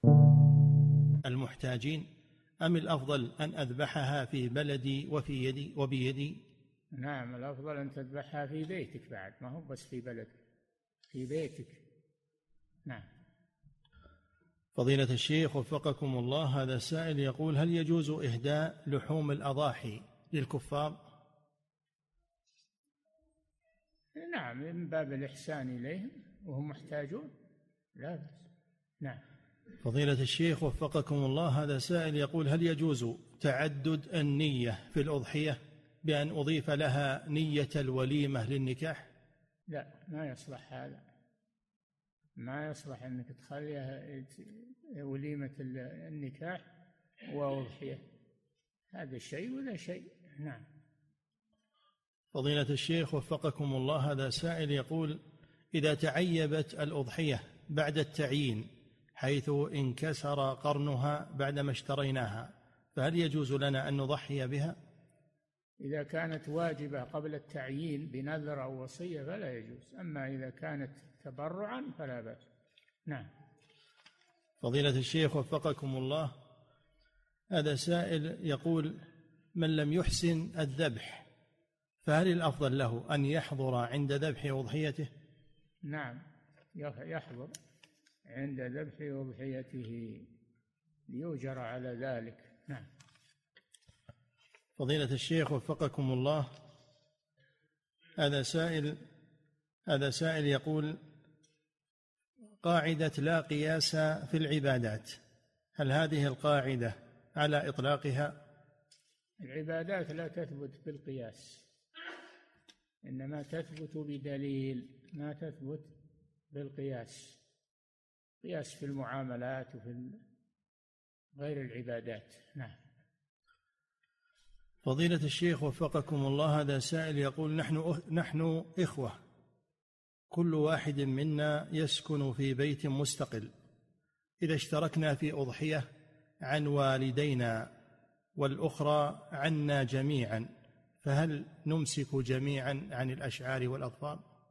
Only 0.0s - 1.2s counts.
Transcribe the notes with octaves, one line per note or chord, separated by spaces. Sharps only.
A#2 D3